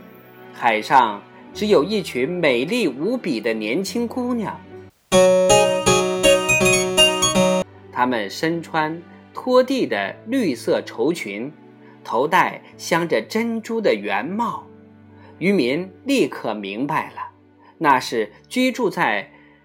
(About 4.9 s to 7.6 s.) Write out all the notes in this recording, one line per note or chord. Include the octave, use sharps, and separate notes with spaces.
F#3 F#4
D#4 G#4
F#3 G#4
D#4 C#5
D#6
F#3 D#6
C#6
D#4 A#5
C#6
F#3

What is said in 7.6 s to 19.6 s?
她们身穿拖地的绿色绸裙，头戴镶着珍珠的圆帽。渔民立刻明白了，那是居住在